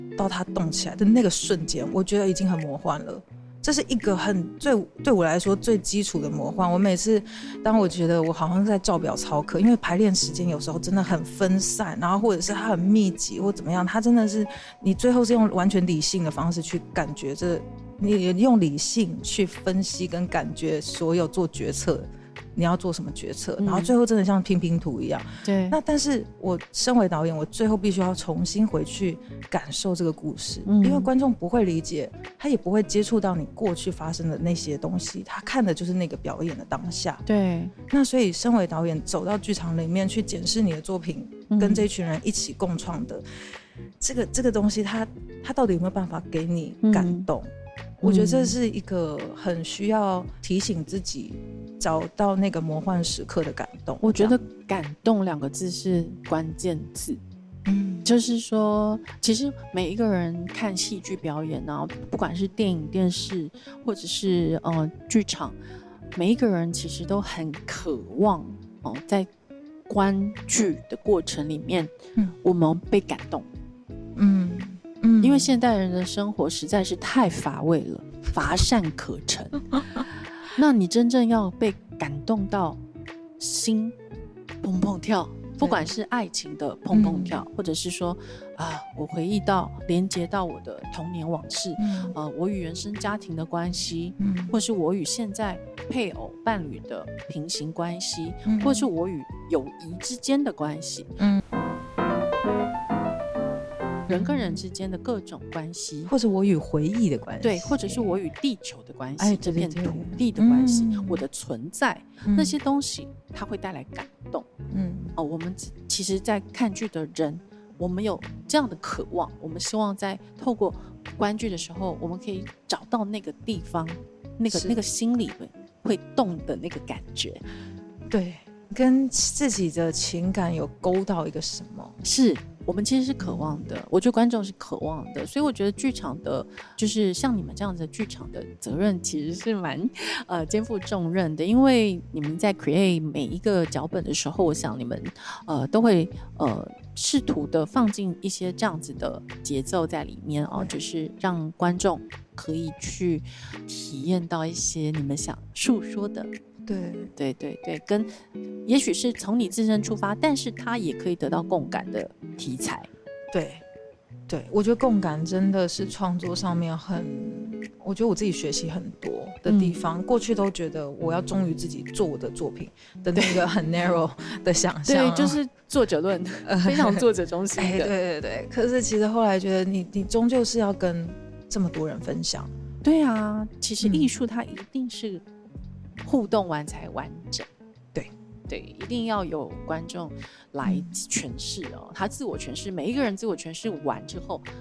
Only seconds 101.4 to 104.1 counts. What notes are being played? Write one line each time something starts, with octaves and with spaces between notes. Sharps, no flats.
G#1 G#2 E3 B3 C5
B1 A2 F3 B3 C5
D5
D5
C5
G#2 G#3 B3
F5
A5
G#2 E3 B3 F5
E5
D5
D2 D3 A3 C4 D5
D5
F2 C3 F3 C5